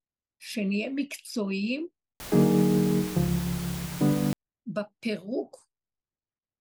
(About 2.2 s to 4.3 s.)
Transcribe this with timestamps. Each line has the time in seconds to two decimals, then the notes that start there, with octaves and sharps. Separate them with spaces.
2.32 D3 F#3 A#3 D#4 G#4
3.16 C#2 C#3 F3
4.01 D3 G3 B3 D4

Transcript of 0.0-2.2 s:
שנהיה מקצועיים